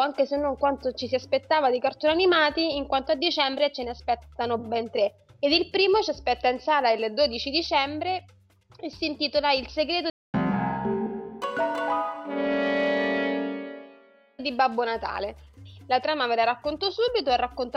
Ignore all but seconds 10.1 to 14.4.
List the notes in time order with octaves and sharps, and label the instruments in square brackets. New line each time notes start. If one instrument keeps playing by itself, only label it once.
[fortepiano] D2 [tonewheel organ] F3 G3 C4
[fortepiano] C2 [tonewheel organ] G#5
[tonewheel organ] A3 G4
[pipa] B4 C#5
[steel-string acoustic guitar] D4 E5 [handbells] A#5 F#6
[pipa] B4 C#5
[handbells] G#5 B5 D#6
[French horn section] G3 A3 A#3 C#4 D5